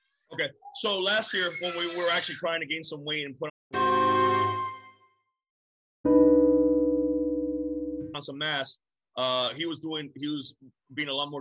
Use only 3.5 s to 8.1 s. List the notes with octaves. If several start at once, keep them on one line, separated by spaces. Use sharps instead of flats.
G#2 C3 F#4 C6 G6
C2 D4 D#4 B4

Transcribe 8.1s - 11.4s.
on some mass, uh, he was doing. He was being a lot more.